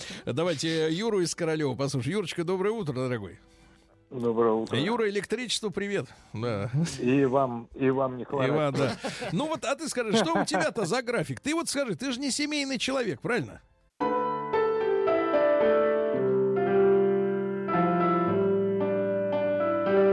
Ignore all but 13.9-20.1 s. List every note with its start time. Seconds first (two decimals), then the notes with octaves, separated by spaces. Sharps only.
14.00 D3 A3 B4 B5
14.53 A4 A5
14.80 G4 G5
15.07 E4 E5
15.33 D4 D5
15.60 A3 A4
16.13 C3 G3
16.56 F4
16.66 G3 G4
17.68 E4
17.73 F3 F4
18.00 E4
18.27 A2 G3
18.80 D4
19.32 D4
19.60 E4
19.86 G3 G4
19.96 D5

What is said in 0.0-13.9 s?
Давайте Юру из Королева послушаем. Юрочка, доброе утро, дорогой. Доброе утро. Юра, электричество, привет. Да. И вам, и вам не хворать. Иван, да. Ну вот, а ты скажи, что у тебя-то за график? Ты вот скажи, ты же не семейный человек, правильно?